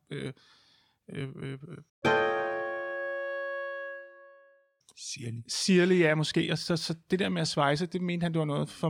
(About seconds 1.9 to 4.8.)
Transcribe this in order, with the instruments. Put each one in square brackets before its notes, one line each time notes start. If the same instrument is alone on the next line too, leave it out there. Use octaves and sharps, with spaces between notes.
[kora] F4 A4 E5 [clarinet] C#5 [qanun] D#5 G5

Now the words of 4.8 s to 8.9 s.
Sirlig. sirlig, ja, måske. Og så, så det der med at svejse, det mente han, det var noget for